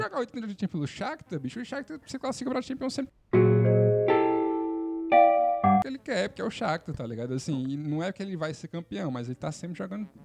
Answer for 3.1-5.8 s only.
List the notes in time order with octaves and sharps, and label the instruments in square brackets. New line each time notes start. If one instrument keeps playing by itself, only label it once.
[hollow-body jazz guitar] A#2 F#3 [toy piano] F#4 [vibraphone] G#4
[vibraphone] G#4 D#5 [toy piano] C5
[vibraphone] E4 [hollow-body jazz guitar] G4 A4
[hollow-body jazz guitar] D5 [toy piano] F5 G5
[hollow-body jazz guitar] G2 [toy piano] F#5 D6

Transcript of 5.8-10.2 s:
que ele quer, porque é o Shakhtar, tá ligado? Assim, e não é que ele vai ser campeão, mas ele tá sempre jogando